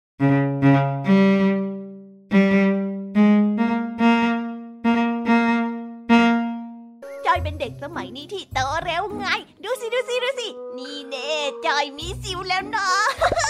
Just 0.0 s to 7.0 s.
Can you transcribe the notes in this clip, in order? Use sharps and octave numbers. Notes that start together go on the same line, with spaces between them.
C#3
C#3
G3
G3
G#3
A#3
A#3
A#3
A#3
A#3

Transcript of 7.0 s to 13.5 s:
จอยเป็นเด็กสมัยนี้ที่โตเร็วไงดูสิดูสิดูสิ นี่เน่จอยมีสิวแล้วเนาะ